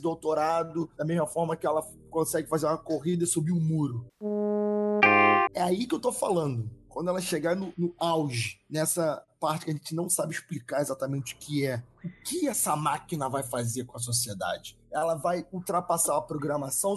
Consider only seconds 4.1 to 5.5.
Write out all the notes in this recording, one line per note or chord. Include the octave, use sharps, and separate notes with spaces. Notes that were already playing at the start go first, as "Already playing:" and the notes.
G#3
G#2 F4 G4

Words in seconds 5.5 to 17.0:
É aí que eu tô falando. Quando ela chegar no, no auge, nessa parte que a gente não sabe explicar exatamente o que é. O que essa máquina vai fazer com a sociedade? Ela vai ultrapassar a programação?